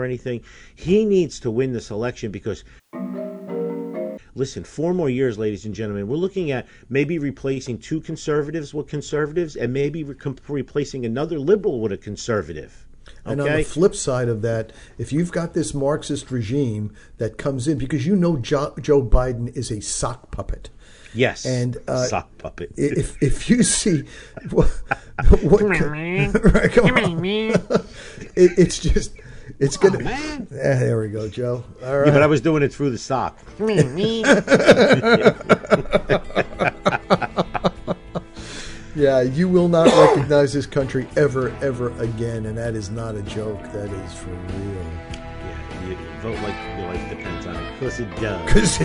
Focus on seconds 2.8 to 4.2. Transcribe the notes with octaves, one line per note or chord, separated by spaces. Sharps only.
F#3 G3 B3 E4
G4 D5 D#5
F3 A#3 C#4 G4 A#4
C#4
G#3 F4 C5 D#5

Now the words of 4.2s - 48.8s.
listen, four more years, ladies and gentlemen, we're looking at maybe replacing two conservatives with conservatives and maybe re- replacing another liberal with a conservative. And on the flip side of that, if you've got this Marxist regime that comes in, because you know jo- Joe Biden is a sock puppet. yes. And uh, sock puppet. if if you see what, what right, come on. It, it's just it's gonna. man. Eh, there we go, Joe. All right. Yeah, but I was doing it through the sock. Yeah, you will not recognize this country ever, ever again, and that is not a joke. That is for real. Yeah, you vote like your life depends on it, because it does.